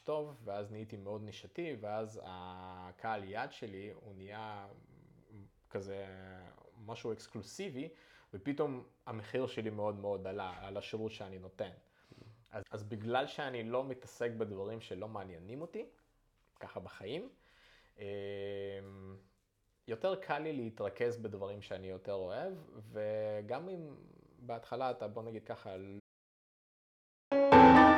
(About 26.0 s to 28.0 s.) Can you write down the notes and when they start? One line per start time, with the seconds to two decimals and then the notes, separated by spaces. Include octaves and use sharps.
27.32 C#4
27.52 E2 B3 C4 A4 G#5 A5
27.75 D#4 G5 A5 B5 D6 A6